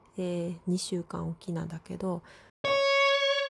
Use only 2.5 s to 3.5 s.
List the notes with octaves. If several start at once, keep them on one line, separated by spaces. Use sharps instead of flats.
C#5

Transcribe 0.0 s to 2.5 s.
えー、2週間おきなんだけど、